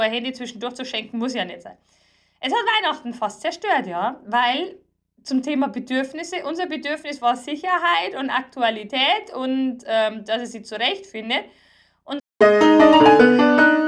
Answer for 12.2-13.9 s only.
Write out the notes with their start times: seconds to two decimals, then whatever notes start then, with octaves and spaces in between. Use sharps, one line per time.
12.41 G#3 D#5
12.61 D#4
12.79 D4 D#5
12.93 A#5
13.00 D3
13.06 G#5
13.19 B3 F#6
13.39 D4
13.58 D#4 F#6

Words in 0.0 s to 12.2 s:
ein Handy zwischendurch zu schenken, muss ja nicht sein. Es hat Weihnachten fast zerstört, ja, weil zum Thema Bedürfnisse, unser Bedürfnis war Sicherheit und Aktualität und ähm, dass er sich zurechtfindet. Und